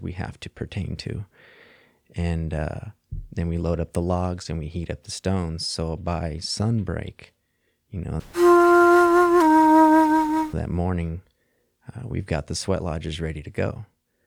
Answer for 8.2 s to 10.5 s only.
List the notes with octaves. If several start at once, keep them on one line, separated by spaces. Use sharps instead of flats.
F4
D#4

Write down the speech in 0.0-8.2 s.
we have to pertain to and uh, then we load up the logs and we heat up the stones. So by sunbreak, you know,